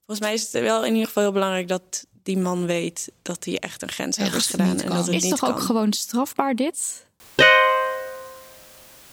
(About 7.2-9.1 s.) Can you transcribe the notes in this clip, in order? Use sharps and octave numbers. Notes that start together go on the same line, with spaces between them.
C5 D#5 F#5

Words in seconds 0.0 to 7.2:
Volgens mij is het wel in ieder geval heel belangrijk dat die man weet dat hij echt een grens heeft gedaan. En dat het is niet toch ook gewoon strafbaar dit?